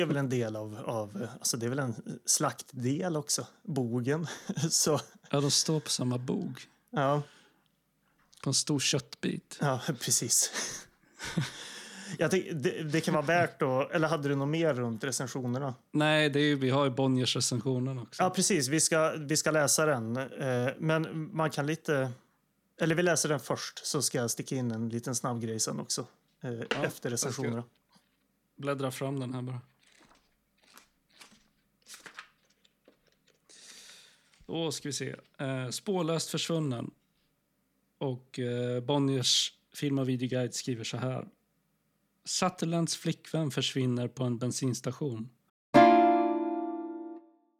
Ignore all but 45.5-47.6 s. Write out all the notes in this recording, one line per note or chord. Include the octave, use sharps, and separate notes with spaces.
A#3 D4 E4 F4 F5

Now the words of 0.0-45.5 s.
är väl en del av, av... Alltså det är väl en slaktdel också, bogen. Så. Ja, de står på samma bog. Ja. På en stor köttbit. Ja, precis. Jag tänkte, det, det, kan vara värt att... Eller hade du något mer runt recensionerna? Nej, det är, vi har ju Bonniers recensionen också. Ja, precis. Vi ska, vi ska läsa den. Eh, men man kan lite... Eller vi läser den först så ska jag sticka in en liten snabb grej sen också. Eh, ja, efter recensionerna. Bläddra fram den här bara. Då ska vi se. Eh, spårlöst försvunnen. Och eh, Bonniers film och videoguide skriver så här. Sutherlands flickvän försvinner på en bensinstation.